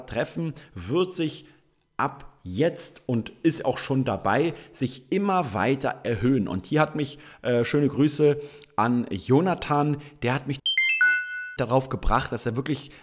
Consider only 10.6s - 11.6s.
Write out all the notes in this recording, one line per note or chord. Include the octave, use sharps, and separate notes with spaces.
G7
C7
E7
F#6